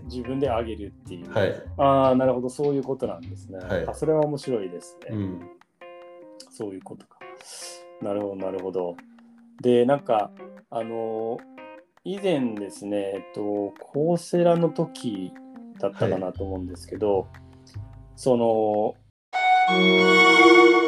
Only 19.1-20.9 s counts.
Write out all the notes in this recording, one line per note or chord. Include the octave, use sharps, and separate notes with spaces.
F#5
F#3 E4 A#4 C#6
F#5
F4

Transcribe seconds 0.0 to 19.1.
自分で上げるっていう。はい。ああ、なるほど、そういうことなんですね。はいあそれは面白いですね。うん。そういうことか。なるほど、なるほど。で、なんか、あの以前ですね、えっと、コーセラの時だったかなと思うんですけど、その、